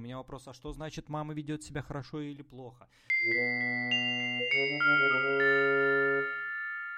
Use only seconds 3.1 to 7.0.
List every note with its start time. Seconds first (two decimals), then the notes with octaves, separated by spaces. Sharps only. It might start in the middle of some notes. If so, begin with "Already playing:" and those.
Already playing: C7
3.22 A#2
3.31 B2 B6
3.61 B6
3.91 F7
4.20 C7
4.51 C#3 C#7
4.66 D3
4.80 D3 F6
4.96 C#3
5.06 C3 D#6
5.17 C#3
5.40 A6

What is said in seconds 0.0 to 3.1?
У меня вопрос, а что значит мама ведет себя хорошо или плохо?